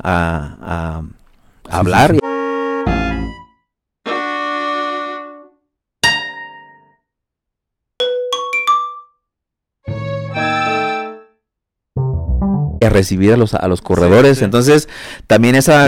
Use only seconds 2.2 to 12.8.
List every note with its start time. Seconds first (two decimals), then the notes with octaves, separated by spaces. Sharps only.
2.23 C#4 A#4
2.86 A1 F2 F5 G#5 A5
3.11 B5
4.05 D4 F#4
6.03 A#5
8.00 B4
8.33 C#6
8.53 D7
8.67 D6
9.88 A2 D#3 C#5
10.35 D#2 D#4 G5 E6 G#6 A6
10.65 A3 D#4
11.96 C3
12.13 E2
12.28 B1
12.41 G3
12.54 D3
12.66 D#1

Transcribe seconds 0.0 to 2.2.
A, a- hablar sí, sí.